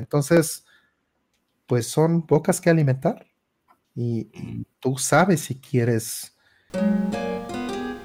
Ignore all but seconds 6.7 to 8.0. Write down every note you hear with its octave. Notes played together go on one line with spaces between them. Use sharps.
F#3 G#3
F#2 A#3 D5 G#5
B3 F4
G4 G#4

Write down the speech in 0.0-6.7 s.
Entonces, pues son pocas que alimentar y tú sabes si quieres